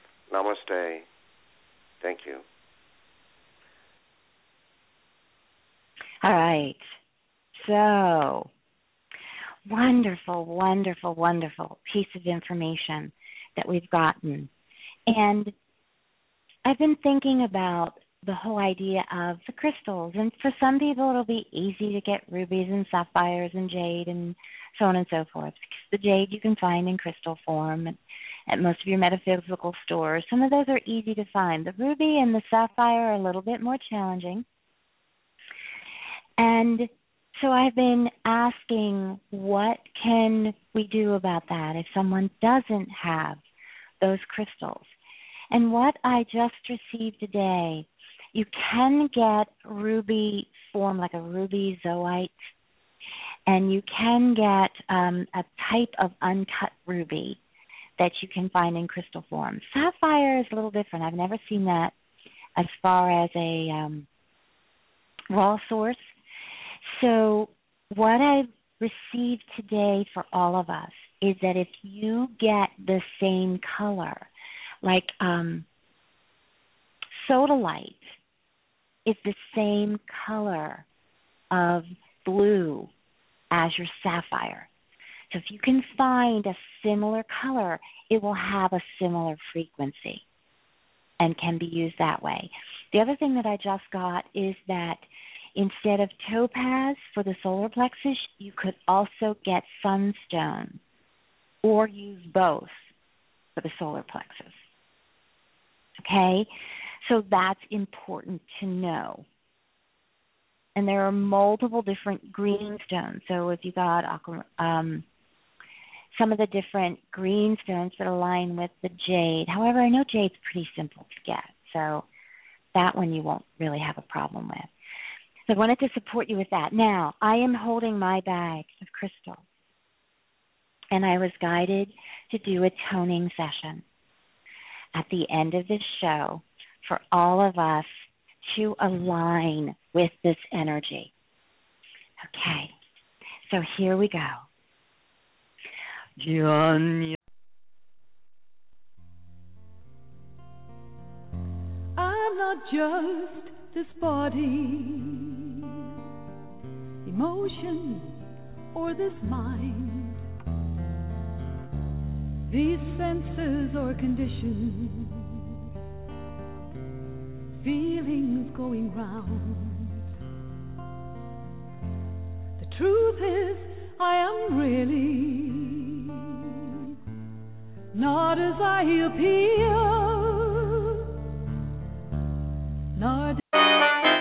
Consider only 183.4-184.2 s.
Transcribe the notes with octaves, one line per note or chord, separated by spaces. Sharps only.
G2 F#4 G#4 D#5
D4
D#3 F3 G#3 C4 D#4 E4